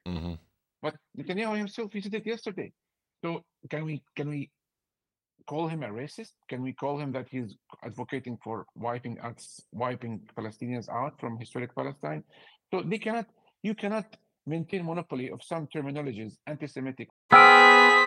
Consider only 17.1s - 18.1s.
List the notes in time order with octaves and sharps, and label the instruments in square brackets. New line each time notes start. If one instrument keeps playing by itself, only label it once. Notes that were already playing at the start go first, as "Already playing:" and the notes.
[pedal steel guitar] B3 G5 F6 [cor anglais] G#4 [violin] C5 B6 [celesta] E6 D7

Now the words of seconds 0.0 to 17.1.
Mhm. But Netanyahu himself he said it yesterday. So can we can we call him a racist? Can we call him that he's advocating for wiping us, wiping Palestinians out from historic Palestine? So they cannot, you cannot maintain monopoly of some terminologies, anti-Semitic.